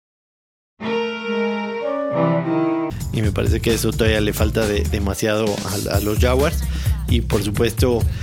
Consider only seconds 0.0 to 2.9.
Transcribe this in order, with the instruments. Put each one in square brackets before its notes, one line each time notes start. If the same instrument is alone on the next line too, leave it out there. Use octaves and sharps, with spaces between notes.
[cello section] A3 A#4
[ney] G#3
[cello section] C#4 [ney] D5
[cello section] C3 E3 F3
[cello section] D#3 [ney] E4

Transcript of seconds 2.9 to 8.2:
Y me parece que eso todavía le falta demasiado a, a los Jaguars y por supuesto